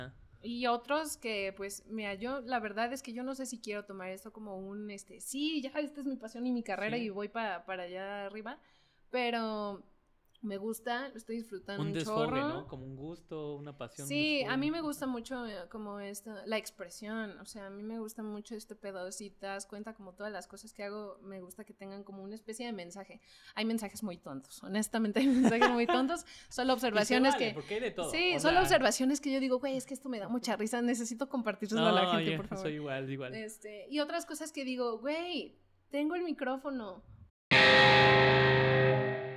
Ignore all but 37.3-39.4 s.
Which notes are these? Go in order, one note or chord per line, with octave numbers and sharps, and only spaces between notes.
C3 G#3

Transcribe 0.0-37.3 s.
Y otros que, pues, mira, yo, la verdad es que yo no sé si quiero tomar esto como un, este, sí, ya, esta es mi pasión y mi carrera Sí. y voy pa- para allá arriba, pero me gusta, lo estoy disfrutando un, Un desfogue, chorro. ¿no? Como un gusto, una pasión. Sí, a mí me gusta mucho eh, como esto, la expresión, o sea, a mí me gusta mucho este pedo, si te das cuenta como todas las cosas que hago, me gusta que tengan como una especie de mensaje. Hay mensajes muy tontos, honestamente hay mensajes muy tontos, solo observaciones vale, que... Porque hay de todo. Sí, solo observaciones que yo digo, güey, es que esto me da mucha risa, necesito compartírselo No, a la gente, yo por favor. soy igual, igual. Este, y otras cosas que digo, güey, tengo el micrófono,